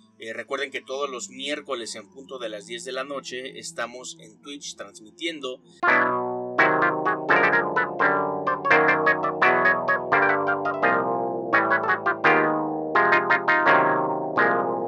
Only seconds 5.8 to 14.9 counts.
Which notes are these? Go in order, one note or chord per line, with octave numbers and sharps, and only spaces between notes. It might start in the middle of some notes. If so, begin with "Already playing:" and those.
F4
B2 F#3 B3 D4 E4
C3 D#3 F#3 E4 F#4
F4 G4
F#4 G#4
F#2 D3 F3 G#3 A4
A#4
G4 A4
G#4 A#4
A4 B4
F#2 D3 G3 A#4 C5
C5 D5
C#5
F#2 D#3 F#3 A#3 C5 D5
C5 D5
C#5 D#5
D5 E5
E2 B2 F#3 B3 D5 E5
C#5 D#5
C#5 D#5
G2 D3 G3 A#3 C5 D5
G5
E5 F#5
F5 G5
D#5 F5
E5
C2 A#2 F3 D#5 F5
A2 E3 G3 C#5 D#5
B4 C#5
A4
F#4 G#4
F4 G4
D#2 D#3 G#3 B3 F4 G4
C3 F3 G#3
D#4 F4
D#4 F4
D#4 F4
C3 D#3 F#3 A#3 C#4
C2 A#2 F3 G#3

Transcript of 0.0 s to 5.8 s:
Eh, recuerden que todos los miércoles en punto de las 10 de la noche estamos en Twitch transmitiendo.